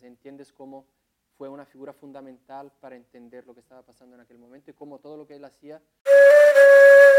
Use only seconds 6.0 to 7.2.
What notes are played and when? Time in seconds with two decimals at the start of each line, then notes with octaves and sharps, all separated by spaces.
6.07 C#5
6.31 D5
6.54 C#5